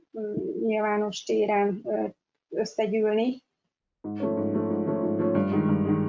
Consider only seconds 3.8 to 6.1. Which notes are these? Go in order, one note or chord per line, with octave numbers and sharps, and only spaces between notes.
G#2
F3 A3 C#4
G#2
F3 A3 C#4
G#2
F3 A3 C#4
G#2
F3 A3 C#4
G2
D#3 G#3
G2
D#3 G#3